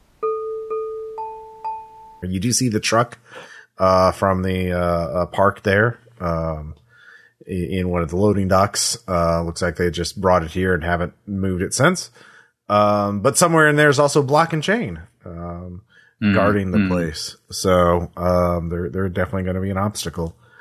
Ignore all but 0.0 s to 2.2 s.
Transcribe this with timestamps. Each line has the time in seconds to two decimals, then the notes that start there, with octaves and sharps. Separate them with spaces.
0.23 A4
0.70 A4
1.18 A5
1.65 A5